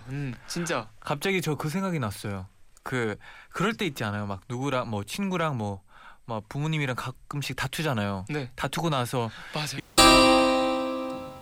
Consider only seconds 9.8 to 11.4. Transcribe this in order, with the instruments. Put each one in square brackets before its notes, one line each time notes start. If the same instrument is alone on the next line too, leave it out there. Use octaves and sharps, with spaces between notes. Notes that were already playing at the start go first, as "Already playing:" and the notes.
[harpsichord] C4 D#4 E4 G4 G5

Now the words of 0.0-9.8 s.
음, 진짜. 갑자기 저 그 생각이 났어요. 그 그럴 때 있지 않아요? 막 누구랑 뭐 친구랑 뭐. 막 부모님이랑 가끔씩 다투잖아요. 네. 다투고 나서 맞아요.